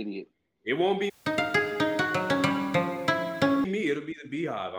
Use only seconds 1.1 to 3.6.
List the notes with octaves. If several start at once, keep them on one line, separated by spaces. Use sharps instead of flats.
D#4
F5
G#4
D#4
F#4
F#3
C#4
G3
F3
E4
C#4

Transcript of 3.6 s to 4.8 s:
me. It'll be the Beyhive.